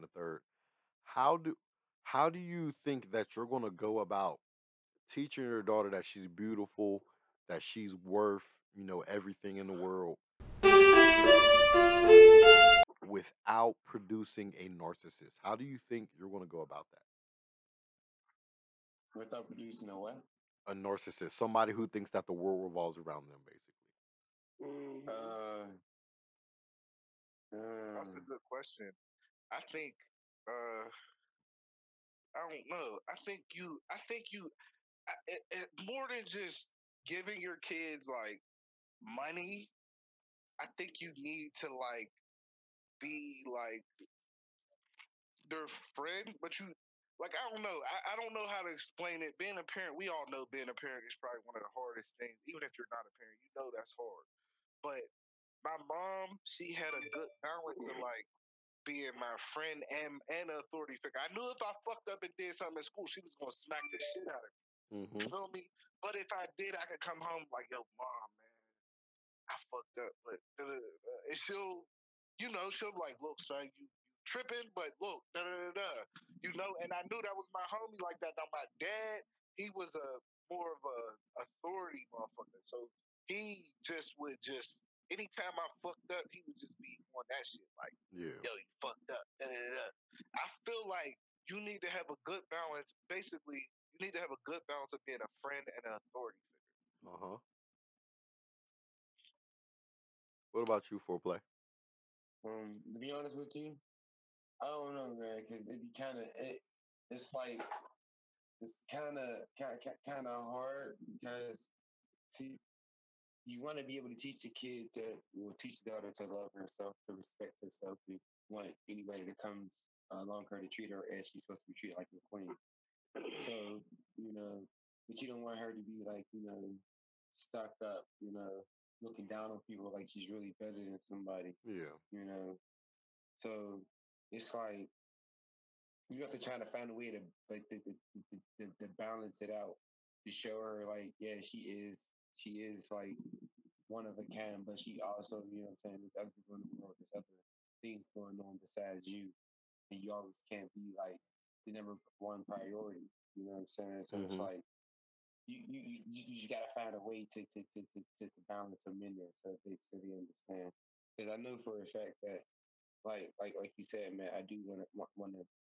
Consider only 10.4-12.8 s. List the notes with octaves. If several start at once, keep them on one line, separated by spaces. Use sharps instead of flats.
G4
E4
D5
F4
A4
F5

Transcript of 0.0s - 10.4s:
the third, how do how do you think that you're gonna go about teaching your daughter that she's beautiful, that she's worth, you know, everything in the world